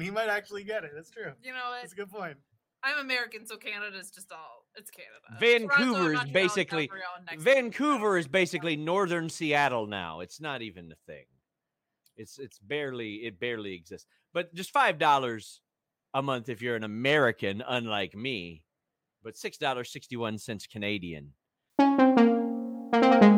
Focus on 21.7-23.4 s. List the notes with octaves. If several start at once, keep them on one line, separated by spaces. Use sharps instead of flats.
C#4
C4
A#3
A#3
C4
A#3
G#3